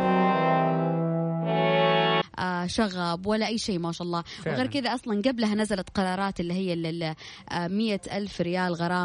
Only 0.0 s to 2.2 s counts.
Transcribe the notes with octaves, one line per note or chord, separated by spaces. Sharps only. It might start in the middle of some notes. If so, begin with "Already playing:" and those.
Already playing: C3 D#3 F#3 G3 C4
E3
F#3 A3 C#4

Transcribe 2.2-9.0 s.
آه شغب ولا أي شيء ما شاء الله. فعلا. وغير كذا أصلا قبلها نزلت قرارات اللي هي ال 100 ألف ريال غرامة